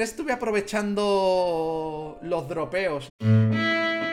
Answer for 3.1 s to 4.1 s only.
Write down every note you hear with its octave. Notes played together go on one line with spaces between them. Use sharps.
A2
E4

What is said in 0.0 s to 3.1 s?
estuve aprovechando los dropeos.